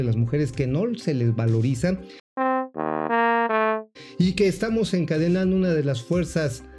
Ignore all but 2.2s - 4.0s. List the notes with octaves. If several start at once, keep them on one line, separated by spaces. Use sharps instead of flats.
C4
D#2
A#3
A3